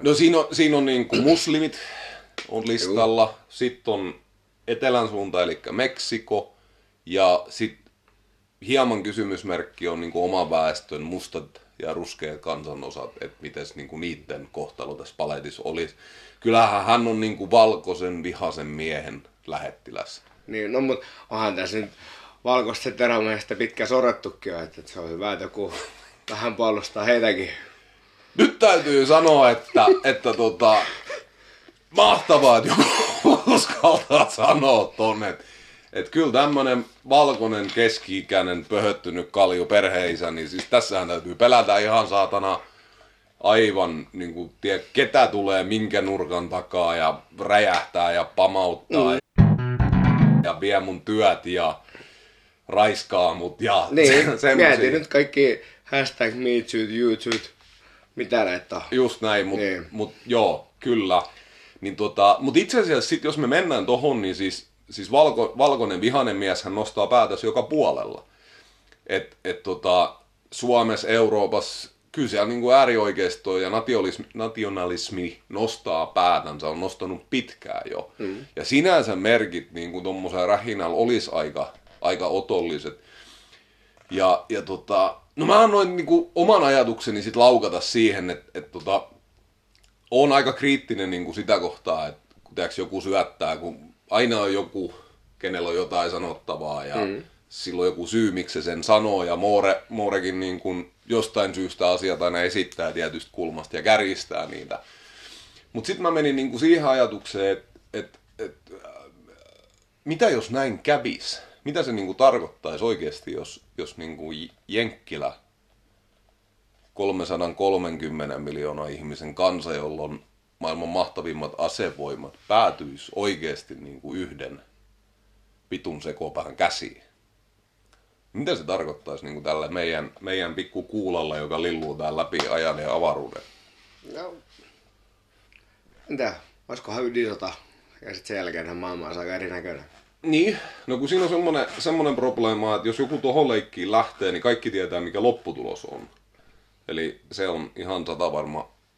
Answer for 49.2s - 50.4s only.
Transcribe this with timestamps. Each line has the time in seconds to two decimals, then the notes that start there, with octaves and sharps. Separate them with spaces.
49.38 A2 D#3 G3 G#3
49.58 B2
49.79 B1 G#2 C#3
49.92 F#1 B1 F#2
50.07 B2 E3 G3 G#3
50.20 C3 D#3 G#3 A#3